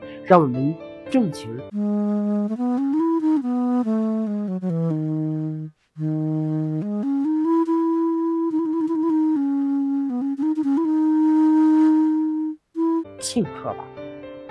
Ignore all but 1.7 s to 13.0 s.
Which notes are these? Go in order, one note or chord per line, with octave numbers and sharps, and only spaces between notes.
G#3
A3
B3
C#4
D#4
E4
D#4
C#4
B3
A3
G#3
F#3
F#3
E3
D#3
D#3
G#3
C#4
D#4
E4
E4
D#4
E4
D#4
E4
D#4
E4
D#4
E4
D#4
C#4
B3
C#4
C#4
D#4
D#4
C#4
E4
D#4
E4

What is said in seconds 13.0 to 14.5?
庆贺吧。”